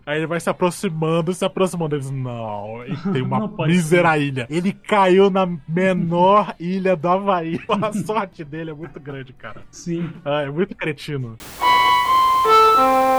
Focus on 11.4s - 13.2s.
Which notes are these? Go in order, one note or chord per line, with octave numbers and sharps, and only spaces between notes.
B5 C#6
C6
A4 E6
C4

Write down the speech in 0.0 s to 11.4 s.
Aí ele vai se aproximando, se aproximando. Eles, não, ele tem uma mísera ilha. Ele caiu na menor ilha do Havaí. A sorte dele é muito grande, cara. Sim. Ah, é muito cretino.